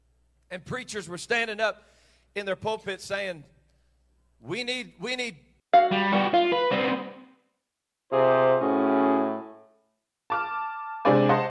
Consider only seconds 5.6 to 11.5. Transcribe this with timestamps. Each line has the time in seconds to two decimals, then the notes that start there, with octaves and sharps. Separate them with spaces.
5.73 F#4 F5
5.91 G3
6.12 G3 B3 F#4 G4
6.33 F4 F5
6.52 B4
6.72 G3 B3 C4
8.12 C3 F4 G#4 C5
8.61 A2 C#4 F#4 G#4
10.30 A5 D6 F6
11.05 C3 G#3 D4 C5 D5 G#5
11.29 C5 D#5 F#5 A5 C6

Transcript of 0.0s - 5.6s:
and preachers were standing up in their pulpit saying, "We need we need